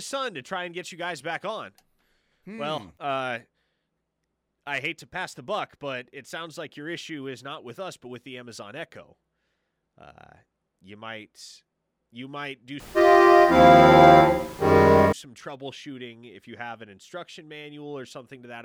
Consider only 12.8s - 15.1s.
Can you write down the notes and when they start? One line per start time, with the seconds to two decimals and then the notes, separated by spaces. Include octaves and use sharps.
12.96 F4 G4 D#5
13.50 D#2 F3 C4 E4 F5
14.60 F#2 D#3 G3 G#3